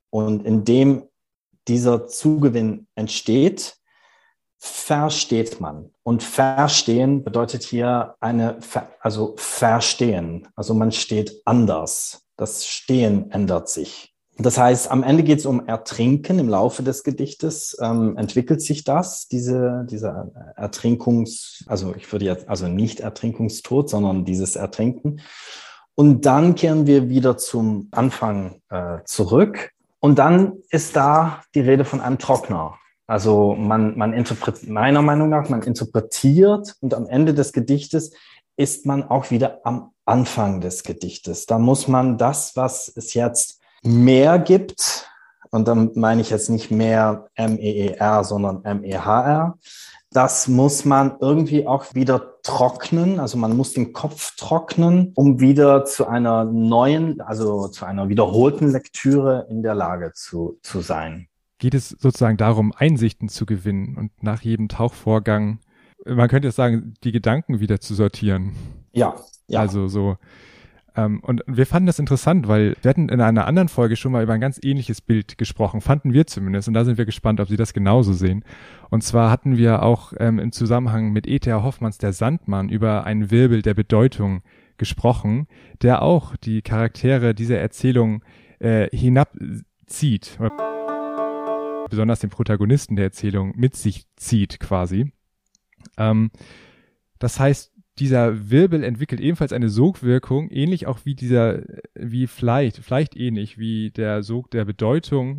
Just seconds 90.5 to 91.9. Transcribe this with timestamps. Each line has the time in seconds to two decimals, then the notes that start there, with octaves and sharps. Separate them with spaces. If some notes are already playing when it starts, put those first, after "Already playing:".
Already playing: D4
90.58 A3
90.88 D4
91.17 A3
91.47 A3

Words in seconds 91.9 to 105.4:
besonders den Protagonisten der Erzählung mit sich zieht quasi. Ähm, das heißt, dieser Wirbel entwickelt ebenfalls eine Sogwirkung, ähnlich auch wie dieser, wie vielleicht, vielleicht ähnlich wie der Sog der Bedeutung